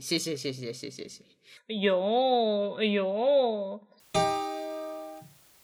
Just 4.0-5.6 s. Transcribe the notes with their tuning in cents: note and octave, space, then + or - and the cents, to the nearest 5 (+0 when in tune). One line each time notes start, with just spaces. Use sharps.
D#4 +15 G4 +20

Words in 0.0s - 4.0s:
谢谢，谢谢，谢谢，谢谢。哎呦，哎呦。